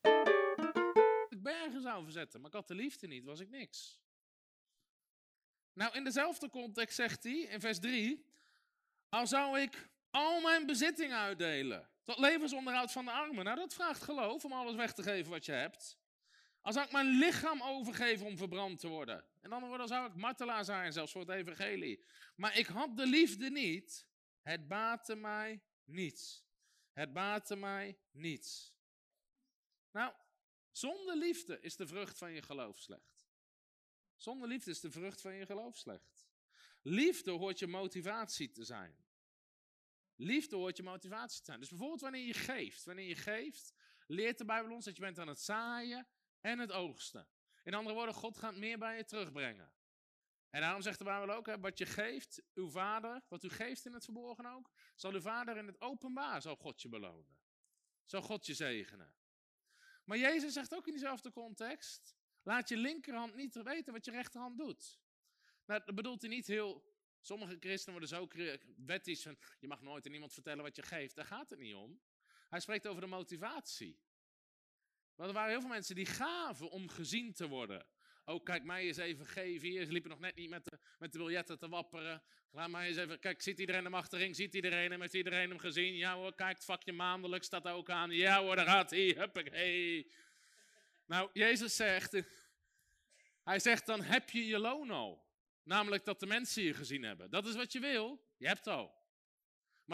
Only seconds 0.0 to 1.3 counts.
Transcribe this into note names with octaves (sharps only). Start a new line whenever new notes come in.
D4 E4 A4 D#5
G4 G#4 C#5 D5
D#4 E4
F4 A#4
A4 B4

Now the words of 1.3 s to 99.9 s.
ik bergen zou verzetten, maar ik had de liefde niet, was ik niks. Nou, in dezelfde context zegt hij in vers 3, al zou ik al mijn bezittingen uitdelen, tot levensonderhoud van de armen. Nou, dat vraagt geloof om alles weg te geven wat je hebt. Als zou ik mijn lichaam overgeven om verbrand te worden. En dan andere zou ik martelaar zijn, zelfs voor het evangelie. Maar ik had de liefde niet. Het baatte mij niets. Het baatte mij niets. Nou, zonder liefde is de vrucht van je geloof slecht. Zonder liefde is de vrucht van je geloof slecht. Liefde hoort je motivatie te zijn. Liefde hoort je motivatie te zijn. Dus bijvoorbeeld wanneer je geeft. Wanneer je geeft, leert de Bijbel ons dat je bent aan het zaaien en het oogsten. In andere woorden, God gaat meer bij je terugbrengen. En daarom zegt de Bijbel ook, wat je geeft, uw vader, wat u geeft in het verborgen ook, zal uw vader in het openbaar, zal God je belonen. Zal God je zegenen. Maar Jezus zegt ook in diezelfde context, laat je linkerhand niet weten wat je rechterhand doet. Nou, dat bedoelt hij niet heel, sommige christenen worden zo wettisch van, je mag nooit aan iemand vertellen wat je geeft. Daar gaat het niet om. Hij spreekt over de motivatie. Want er waren heel veel mensen die gaven om gezien te worden. Oh, kijk mij eens even geven hier. Ze liepen nog net niet met de, met de biljetten te wapperen. Laat mij eens even. Kijk, ziet iedereen hem achterin? Ziet iedereen hem? Heeft iedereen hem gezien? Ja hoor, kijk, het vakje maandelijk staat ook aan. Ja hoor, daar gaat hij. Huppakee. Nou, Jezus zegt. Hij zegt dan: heb je je loon al? Namelijk dat de mensen je gezien hebben. Dat is wat je wil. Je hebt al. Maar